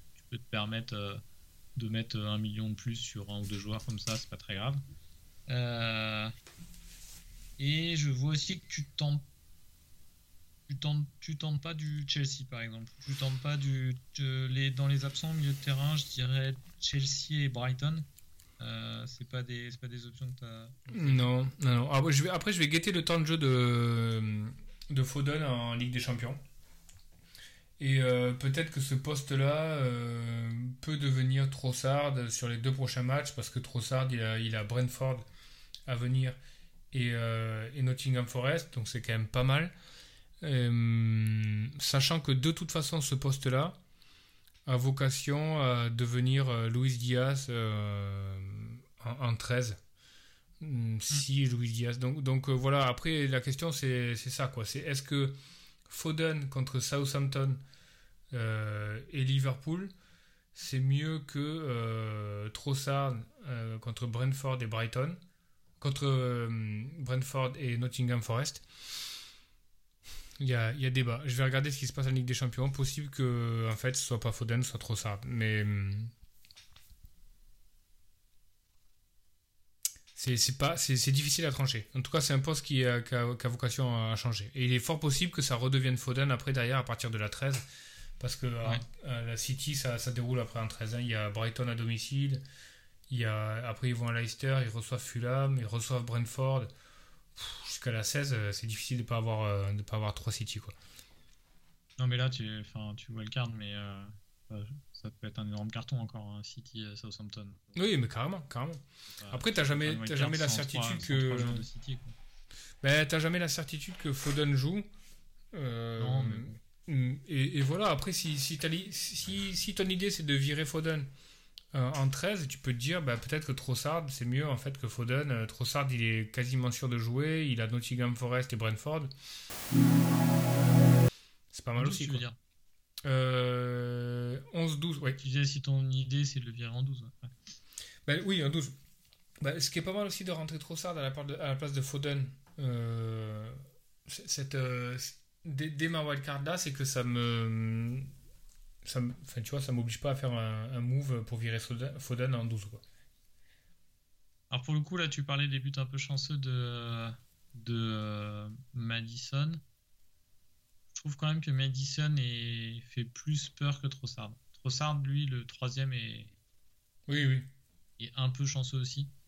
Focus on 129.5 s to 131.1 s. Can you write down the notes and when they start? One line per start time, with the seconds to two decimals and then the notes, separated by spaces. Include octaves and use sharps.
129.69 B2 E3 C#4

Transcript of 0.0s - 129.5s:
tu peux te permettre euh, de mettre un million de plus sur un ou deux joueurs comme ça, c'est pas très grave. Et je vois aussi que tu tentes. Tu tentes, tu tentes pas du Chelsea par exemple. Tu tentes pas du. dans les absents au milieu de terrain, je dirais Chelsea et Brighton. Euh, c'est pas des pas des options que tu as. non, non, non. Ah, vais, après, je vais guetter le temps de jeu de, de Foden en Ligue des Champions. Et euh, peut-être que ce poste-là euh, peut devenir Trossard sur les deux prochains matchs, parce que Trossard, il a, il a Brentford à venir et, et Nottingham Forest, donc c'est quand même pas mal. Sachant que de toute façon, ce poste-là a vocation à devenir euh, Luis Diaz euh, en, en 13. Mm, Si Luis Diaz. Donc, donc euh, voilà, après la question c'est ça quoi. C'est est-ce que Foden contre Southampton et Liverpool c'est mieux que euh, Trossard euh, contre Brentford et Brighton contre euh, Brentford et Nottingham Forest? Il y a, il y a débat. Je vais regarder ce qui se passe en Ligue des Champions. Possible que en fait ce soit pas Foden, soit Trossard. Mais hum, c'est pas c'est difficile à trancher. En tout cas, c'est un poste qui a, qui a- qui a vocation à changer. Et il est fort possible que ça redevienne Foden après derrière à partir de la 13 parce que Ouais. la City ça, ça déroule après en 13 hein. Il y a Brighton à domicile. Il y a, après, ils vont à Leicester, ils reçoivent Fulham, ils reçoivent Brentford. Jusqu'à la 16, euh, c'est difficile de ne pas, avoir, euh, de pas avoir 3 City. Quoi. Non, mais là, tu, tu vois le card, mais euh, ça peut être un énorme carton encore, hein, City Southampton. Oui, mais carrément. carrément. Après, tu n'as jamais, jamais la certitude que. Ben, t'as jamais la certitude que Foden joue. non, mais et, voilà, après, si, si, si, si ton idée c'est de virer Foden euh, en 13, tu peux te dire bah, peut-être que Trossard c'est mieux en fait que Foden. Euh, Trossard il est quasiment sûr de jouer, il a Nottingham Forest et Brentford.